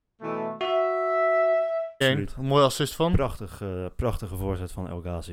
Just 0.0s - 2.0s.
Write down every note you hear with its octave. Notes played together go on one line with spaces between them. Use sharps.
B2 E3 A3
F#4 E5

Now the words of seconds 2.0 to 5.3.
Absoluut. Een mooie assist van. Prachtig, eh, prachtige voorzet van El Ghazi.